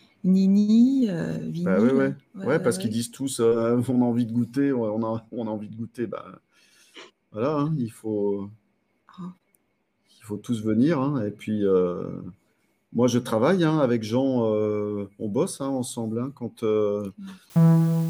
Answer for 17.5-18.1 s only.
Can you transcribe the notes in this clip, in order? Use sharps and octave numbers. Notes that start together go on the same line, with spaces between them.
E3